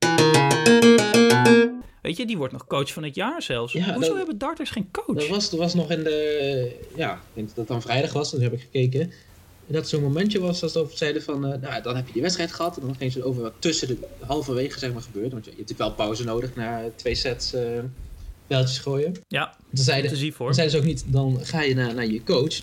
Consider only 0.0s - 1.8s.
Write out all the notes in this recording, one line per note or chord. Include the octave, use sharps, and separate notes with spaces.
E3
D#3
C#3
D#3
A#3
A#3
G#3
A#3
B2
A#3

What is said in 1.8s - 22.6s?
Weet je, die wordt nog coach van het jaar zelfs. Ja, Hoezo dat- hebben darters geen coach? dat was, dat was nog in de, ja, ik denk dat dat dan vrijdag was, toen heb ik gekeken. En dat zo'n momentje was dat ze zeiden van, eh, nou dan heb je die wedstrijd gehad en dan ging ze over wat tussen de halverwege zeg maar gebeurt. Want je, hebt natuurlijk wel pauze nodig na twee sets eh pijltjes gooien. Ja, zeiden, intensief hoor. Dan zeiden ze ook niet, dan ga je naar, naar je coach.